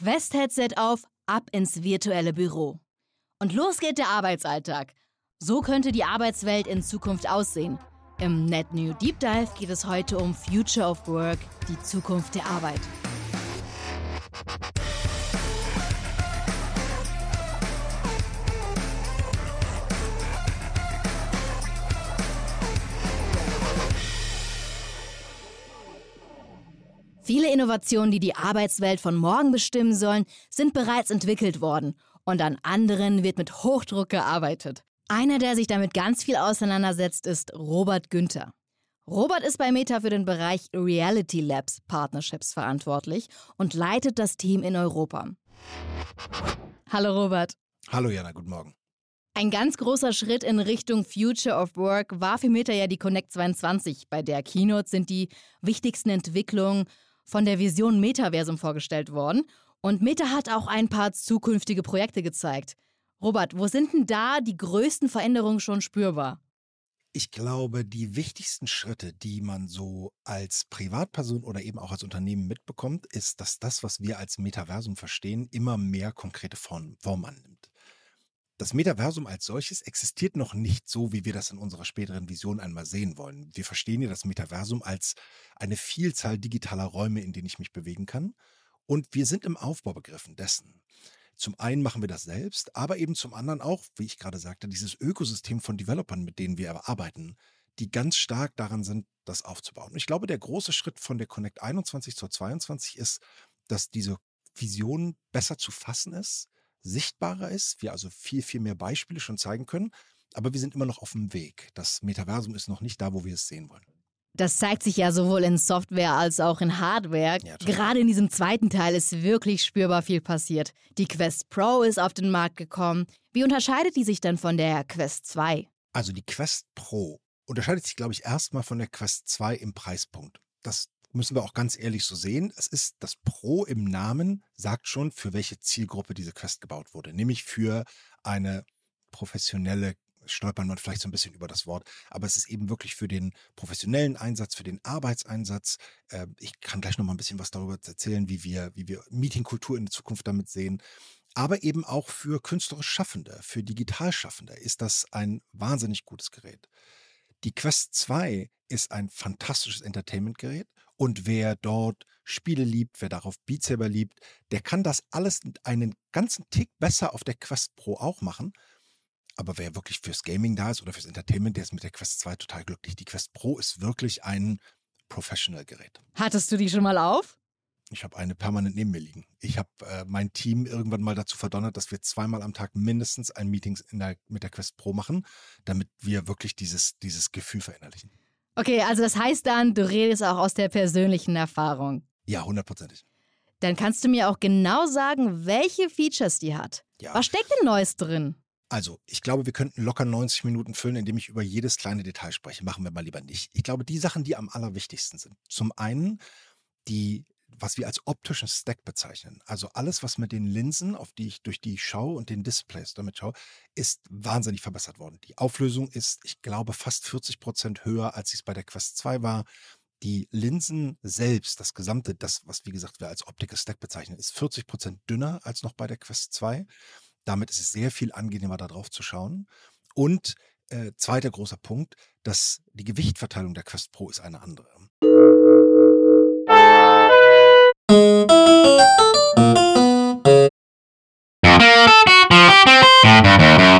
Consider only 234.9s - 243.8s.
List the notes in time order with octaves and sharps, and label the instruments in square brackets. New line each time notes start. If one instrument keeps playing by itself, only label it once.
[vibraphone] D#4 A4 B4
[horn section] G#2 A4
[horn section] B4 [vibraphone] D#5
[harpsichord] G#3
E4
E4
C#4
G5
A4
D5
A#2
F4
B3
C#3
[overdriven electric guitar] F2
A#3
A4
F#4
F3
G4
C4
C5
A2
G2
D#2
F#2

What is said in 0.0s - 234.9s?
Quest-Headset auf, ab ins virtuelle Büro. Und los geht der Arbeitsalltag. So könnte die Arbeitswelt in Zukunft aussehen. Im Net New Deep Dive geht es heute um Future of Work, die Zukunft der Arbeit. Viele Innovationen, die die Arbeitswelt von morgen bestimmen sollen, sind bereits entwickelt worden und an anderen wird mit Hochdruck gearbeitet. Einer, der sich damit ganz viel auseinandersetzt, ist Robert Günther. Robert ist bei Meta für den Bereich Reality Labs Partnerships verantwortlich und leitet das Team in Europa. Hallo Robert. Hallo Jana, guten Morgen. Ein ganz großer Schritt in Richtung Future of Work war für Meta ja die Connect 22. Bei der Keynote sind die wichtigsten Entwicklungen von der Vision Metaversum vorgestellt worden. Und Meta hat auch ein paar zukünftige Projekte gezeigt. Robert, wo sind denn da die größten Veränderungen schon spürbar? Ich glaube, die wichtigsten Schritte, die man so als Privatperson oder eben auch als Unternehmen mitbekommt, ist, dass das, was wir als Metaversum verstehen, immer mehr konkrete Form, annimmt. Das Metaversum als solches existiert noch nicht so, wie wir das in unserer späteren Vision einmal sehen wollen. Wir verstehen ja das Metaversum als eine Vielzahl digitaler Räume, in denen ich mich bewegen kann. Und wir sind im Aufbau begriffen dessen. Zum einen machen wir das selbst, aber eben zum anderen auch, wie ich gerade sagte, dieses Ökosystem von Developern, mit denen wir arbeiten, die ganz stark daran sind, das aufzubauen. ich glaube, der große Schritt von der Connect 21 zur 22 ist, dass diese Vision besser zu fassen ist, sichtbarer ist, wir also viel, viel mehr Beispiele schon zeigen können. Aber wir sind immer noch auf dem Weg. Das Metaversum ist noch nicht da, wo wir es sehen wollen. Das zeigt sich ja sowohl in Software als auch in Hardware. Ja, Gerade in diesem zweiten Teil ist wirklich spürbar viel passiert. Die Quest Pro ist auf den Markt gekommen. Wie unterscheidet die sich denn von der Quest 2? Also die Quest Pro unterscheidet sich, glaube ich, erstmal von der Quest 2 im Preispunkt. Das müssen wir auch ganz ehrlich so sehen. Es ist das Pro im Namen, sagt schon, für welche Zielgruppe diese Quest gebaut wurde. Nämlich für eine professionelle stolpern man vielleicht so ein bisschen über das Wort, aber es ist eben wirklich für den professionellen Einsatz, für den Arbeitseinsatz. Äh, ich kann gleich noch mal ein bisschen was darüber erzählen, wie wir, wie wir Meetingkultur in der Zukunft damit sehen. Aber eben auch für künstlerisch Schaffende, für digital Schaffende ist das ein wahnsinnig gutes Gerät. Die Quest 2 ist ein fantastisches Entertainment-Gerät und wer dort Spiele liebt, wer darauf Beat Saber liebt, der kann das alles einen ganzen Tick besser auf der Quest Pro auch machen. Aber wer wirklich fürs Gaming da ist oder fürs Entertainment, der ist mit der Quest 2 total glücklich. Die Quest Pro ist wirklich ein Professional-Gerät. Hattest du die schon mal auf? Ich habe eine permanent neben mir liegen. Ich habe äh, mein Team irgendwann mal dazu verdonnert, dass wir zweimal am Tag mindestens ein Meeting mit der Quest Pro machen, damit wir wirklich dieses, dieses Gefühl verinnerlichen. Okay, also das heißt dann, du redest auch aus der persönlichen Erfahrung. Ja, hundertprozentig. Dann kannst du mir auch genau sagen, welche Features die hat. Ja. Was steckt denn Neues drin? Also, ich glaube, wir könnten locker 90 Minuten füllen, indem ich über jedes kleine Detail spreche. Machen wir mal lieber nicht. Ich glaube, die Sachen, die am allerwichtigsten sind. Zum einen die was wir als optischen Stack bezeichnen. Also alles, was mit den Linsen, auf die ich durch die schaue und den Displays damit schaue, ist wahnsinnig verbessert worden. Die Auflösung ist, ich glaube, fast 40 Prozent höher, als es bei der Quest 2 war. Die Linsen selbst, das gesamte, das, was wie gesagt wir als Optical Stack bezeichnen, ist 40 Prozent dünner als noch bei der Quest 2. Damit ist es sehr viel angenehmer, da drauf zu schauen. Und äh, zweiter großer Punkt, dass die Gewichtverteilung der Quest Pro ist eine andere.